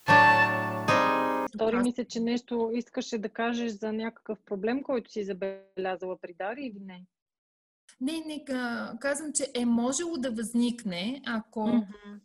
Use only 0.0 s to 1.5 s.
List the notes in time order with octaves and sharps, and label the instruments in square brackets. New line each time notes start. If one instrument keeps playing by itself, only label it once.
[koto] A2 F#3 A3 D4 [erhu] A5
[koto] G3 C4 D#4 G#4